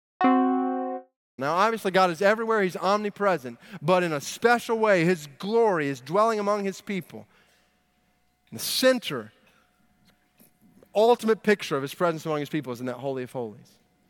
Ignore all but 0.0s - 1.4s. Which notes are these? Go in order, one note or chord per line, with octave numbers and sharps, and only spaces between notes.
C4 F#4